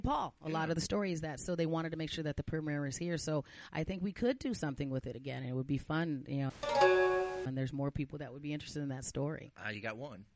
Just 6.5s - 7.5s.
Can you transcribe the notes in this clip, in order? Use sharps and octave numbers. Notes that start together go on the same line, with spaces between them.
D4
A#3
C#4
F#3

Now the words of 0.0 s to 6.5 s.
Paul. A lot of the story is that, so they wanted to make sure that the premiere is here. So I think we could do something with it again. and It would be fun, you know.